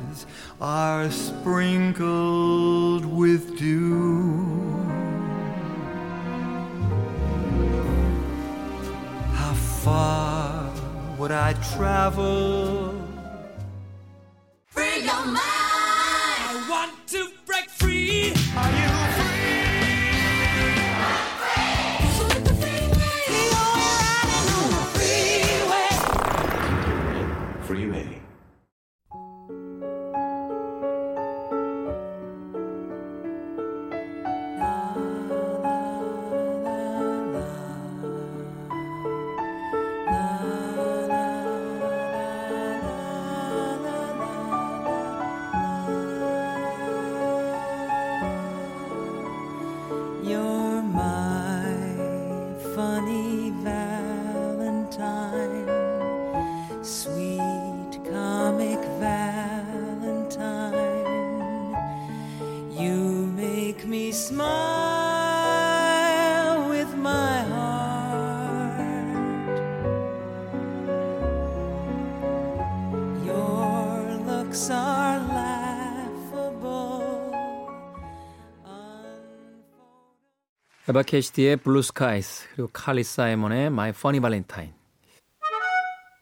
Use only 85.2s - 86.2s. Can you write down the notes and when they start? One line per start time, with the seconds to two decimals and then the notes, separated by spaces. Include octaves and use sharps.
85.43 D#5
85.52 A4
85.61 F#5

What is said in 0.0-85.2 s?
are sprinkled with dew? How far would I travel? 에바 캐시디의 Blue Skies 그리고 칼리 사이먼의 My Funny Valentine